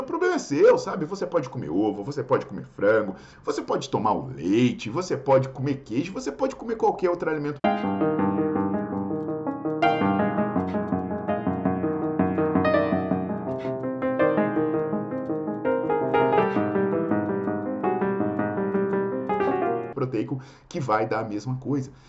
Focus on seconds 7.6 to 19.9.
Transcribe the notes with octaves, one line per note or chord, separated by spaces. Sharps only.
G#3 F5 G5
G2
D#3
G2
D#3
G2
G#3
G2
D#3
D#3
C#4
D#3
D#3 F5 G5
G2
G#3
G#3
F#2
G#3
F#2
G#3
G#3 D#5 F5
F#2
F#2
D#3
D#3
F#2
D#3
F#2
D#5
D#3 D5 E5
F#2
F#2
G#3
C3
C3
C4
C4
D#3 C5 D5
G#3
D#3
D#3
G#3
C4
D#3
G#3
C4 A#4 C5
D#3
G#4 A#4
C3
G#4 A#4
C3
G#4
G3 G4 A4
G#2
G3
E3
G#2
G3
G#2
C4
G3 F#4 G#4
G3
G#2
G#2
G3
G3
G3
C4
G3 G#4
G4
C#4 F#4
A#3 F4 G4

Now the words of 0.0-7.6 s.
O problema é seu, sabe? Você pode comer ovo, você pode comer frango, você pode tomar o leite, você pode comer queijo, você pode comer qualquer outro alimento